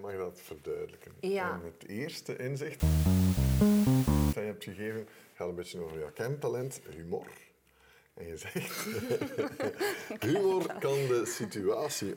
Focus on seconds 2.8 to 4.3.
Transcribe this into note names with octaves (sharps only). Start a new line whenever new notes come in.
D#2
F#2
C2
G#3
C3
D2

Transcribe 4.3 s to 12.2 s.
dat je hebt gegeven gaat een beetje over jouw kentalent, humor. En je zegt, humor kan de situatie